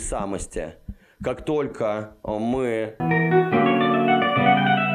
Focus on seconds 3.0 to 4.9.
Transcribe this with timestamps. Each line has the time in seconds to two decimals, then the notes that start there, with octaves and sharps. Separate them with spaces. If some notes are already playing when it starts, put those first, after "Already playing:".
Already playing: E3 B3
3.11 A#4
3.31 F#4
3.52 D3 F#3 A#3 C#4 G4
3.66 C#5
3.81 D5
3.94 E5
4.08 F#5
4.22 D5
4.36 C#3 G3 B3 D5
4.46 F#5
4.57 G5
4.67 F#5
4.77 E5